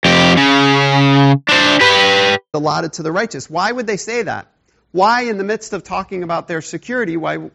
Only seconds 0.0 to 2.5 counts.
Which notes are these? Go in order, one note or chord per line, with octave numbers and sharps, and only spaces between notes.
F2 G4
C#3
D4 C5
G4 B4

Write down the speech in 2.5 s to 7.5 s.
allotted to the righteous. Why would they say that? Why, in the midst of talking about their security, why